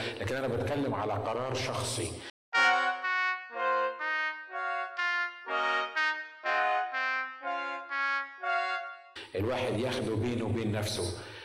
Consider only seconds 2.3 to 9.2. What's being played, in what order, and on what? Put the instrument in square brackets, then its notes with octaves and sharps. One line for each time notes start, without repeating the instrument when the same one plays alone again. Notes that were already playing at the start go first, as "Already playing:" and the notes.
[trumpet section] C4 F#4 C#5 F#5 [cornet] A#4
[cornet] F#4
[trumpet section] A#3 F4 C5 F#5
[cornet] D#4
[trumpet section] F#4 C#5 F5
[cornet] F4
[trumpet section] A#3 C#4 F#4 A#4 D#5
[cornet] D#4
[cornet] C4 [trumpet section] F4 G#4 D#5 F#5
[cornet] C4
[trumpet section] C#4 F4 C5 F5
[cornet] C#4
[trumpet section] F#4 C#5 F5